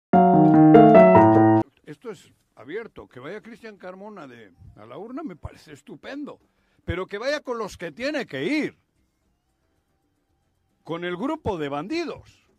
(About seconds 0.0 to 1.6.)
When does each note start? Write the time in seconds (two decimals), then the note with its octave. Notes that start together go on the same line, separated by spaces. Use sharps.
0.13 F#3 F5
0.33 D#3
0.54 D#3
0.74 A3 F5
0.95 F#3 E5
1.15 A2 A#5
1.35 A2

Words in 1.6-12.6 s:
esto es abierto, que vaya Cristian Carmona de, a la urna me parece estupendo, pero que vaya con los que tiene que ir, con el grupo de bandidos,